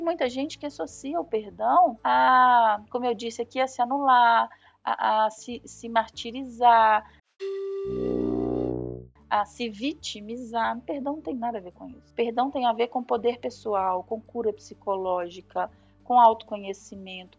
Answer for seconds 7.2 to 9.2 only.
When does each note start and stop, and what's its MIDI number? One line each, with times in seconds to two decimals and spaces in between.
7.40 8.68 67
7.87 9.03 35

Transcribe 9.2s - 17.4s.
a se vitimizar. Perdão não tem nada a ver com isso. Perdão tem a ver com poder pessoal, com cura psicológica, com autoconhecimento,